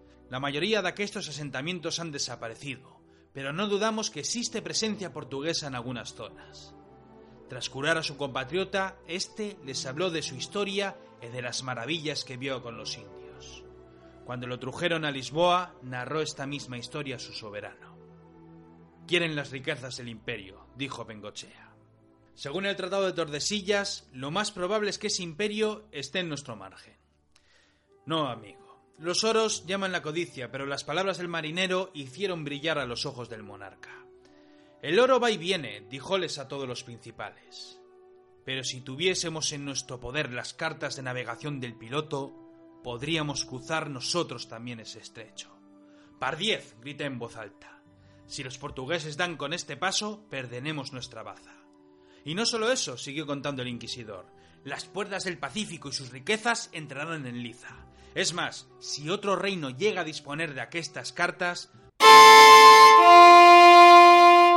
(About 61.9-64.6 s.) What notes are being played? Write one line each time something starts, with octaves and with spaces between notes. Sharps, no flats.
A4 C6
F4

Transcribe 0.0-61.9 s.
La mayoría de aquestos asentamientos han desaparecido, pero no dudamos que existe presencia portuguesa en algunas zonas. Tras curar a su compatriota, éste les habló de su historia y de las maravillas que vio con los indios. Cuando lo trujeron a Lisboa, narró esta misma historia a su soberano. Quieren las riquezas del imperio, dijo Bengochea. Según el Tratado de Tordesillas, lo más probable es que ese imperio esté en nuestro margen. No, amigo. Los oros llaman la codicia, pero las palabras del marinero hicieron brillar a los ojos del monarca. El oro va y viene, dijóles a todos los principales. Pero si tuviésemos en nuestro poder las cartas de navegación del piloto, podríamos cruzar nosotros también ese estrecho. Pardiez, grité en voz alta. Si los portugueses dan con este paso, perderemos nuestra baza. Y no solo eso, siguió contando el inquisidor, las puertas del Pacífico y sus riquezas entrarán en liza. Es más, si otro reino llega a disponer de aquestas cartas,